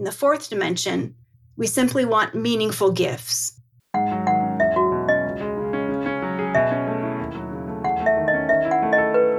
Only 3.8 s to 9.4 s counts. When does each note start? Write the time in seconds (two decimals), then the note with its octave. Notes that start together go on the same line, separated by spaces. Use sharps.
3.94 G#2 F#5
4.11 F#3
4.27 D#3 F#5
4.43 C#4
4.60 E2 E5
4.76 F#3 F#4
4.92 B2
5.08 C#4 D#5
5.25 C#2
5.41 G#3
5.58 C#3
5.73 C#4
5.89 C#3
6.06 C#4
6.22 F#3
6.39 G#4
6.55 B2 E5
6.71 C#4
6.87 A3
7.03 E4
7.19 D#2
7.35 F#3
7.52 C#3
7.68 A3
7.84 E2 F#5
8.00 A3
8.06 E5
8.17 D#3
8.28 D#5
8.34 C#4
8.49 D#3 E5
8.65 E4
8.71 F#5
8.82 A3
8.93 D#5
8.98 A4
9.14 B4